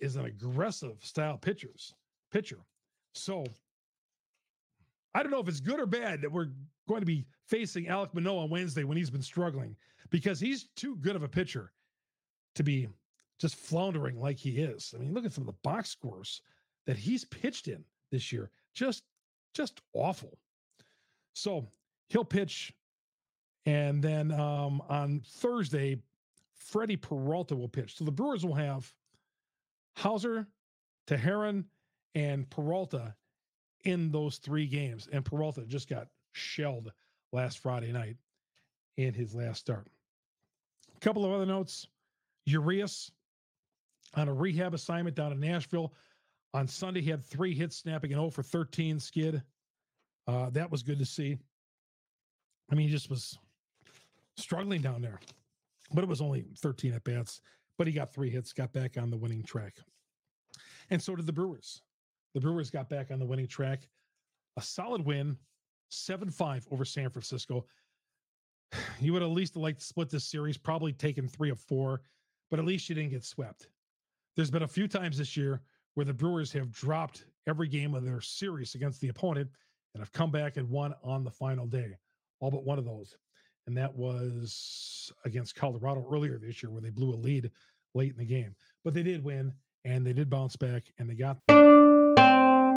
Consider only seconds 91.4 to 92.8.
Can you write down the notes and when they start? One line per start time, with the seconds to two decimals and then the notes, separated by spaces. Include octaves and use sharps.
91.49 D4
92.17 C4